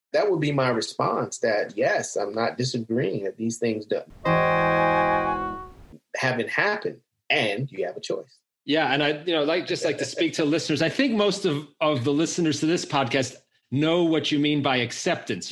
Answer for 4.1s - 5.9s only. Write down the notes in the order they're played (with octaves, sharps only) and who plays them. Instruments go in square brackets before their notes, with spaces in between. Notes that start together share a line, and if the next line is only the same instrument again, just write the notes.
[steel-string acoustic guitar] E2 G#2 E3 [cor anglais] F#4 [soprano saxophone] C5 [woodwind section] D#5 G5 G#5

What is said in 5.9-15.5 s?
haven't happened, and you have a choice. Yeah, and I, you know, like just like to speak to listeners. I think most of of the listeners to this podcast know what you mean by acceptance.